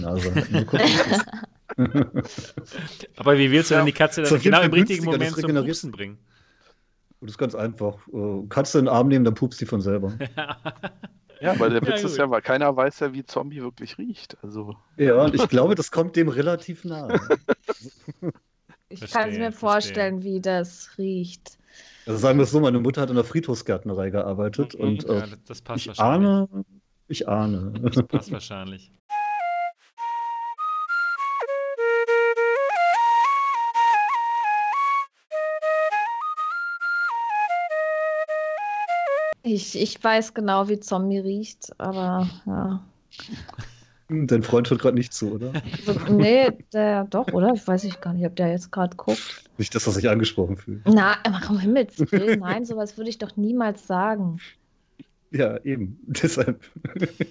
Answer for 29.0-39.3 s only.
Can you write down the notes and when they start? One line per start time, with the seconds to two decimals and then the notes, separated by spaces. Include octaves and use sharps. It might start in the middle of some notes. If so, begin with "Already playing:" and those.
29.11 G#5
29.40 F5
29.99 A#5
30.58 D#6
30.88 F6
31.18 C#6
31.41 A#4
31.47 C#5
31.77 A#4
32.07 A#4
32.36 A#4
32.56 C#5
32.70 G#5
32.76 F5
32.95 A#5
33.25 C#6
33.55 A#5
33.74 A#5
33.94 G#5
34.09 C#6
34.14 A#5
34.44 G#5
34.73 C#6
35.32 D#5
35.62 D#5
35.91 G#5
36.06 A#5
36.21 D#6
36.37 D#6
36.51 F6
36.80 F6
37.10 A#5
37.30 G#5
37.49 F5
37.70 D#5
38.28 D#5
38.58 G#5
38.88 F5
39.07 C#5
39.18 D#5